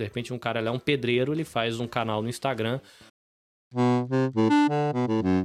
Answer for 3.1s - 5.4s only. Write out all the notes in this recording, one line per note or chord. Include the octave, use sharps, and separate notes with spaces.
B2
C3
A2
D4
D3
B2
A2
F#2